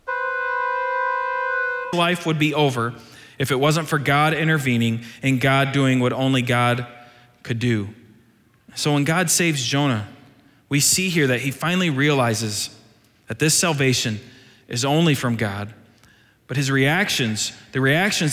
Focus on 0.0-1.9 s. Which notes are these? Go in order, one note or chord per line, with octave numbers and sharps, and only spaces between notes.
B4 C5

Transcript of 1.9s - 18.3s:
life would be over if it wasn't for God intervening and God doing what only God could do. So when God saves Jonah, we see here that he finally realizes that this salvation is only from God. But his reactions, the reactions